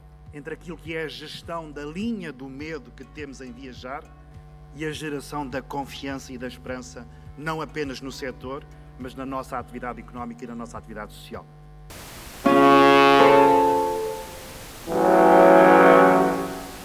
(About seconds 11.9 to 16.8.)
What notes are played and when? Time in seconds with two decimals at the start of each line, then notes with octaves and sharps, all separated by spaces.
12.45 C#3 C#4 F4
13.19 A4 C5
14.89 A1 E3 F#3 C#4 G4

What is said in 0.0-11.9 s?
entre aquilo que é a gestão da linha do medo que temos em viajar e a geração da confiança e da esperança, não apenas no setor, mas na nossa atividade económica e na nossa atividade social.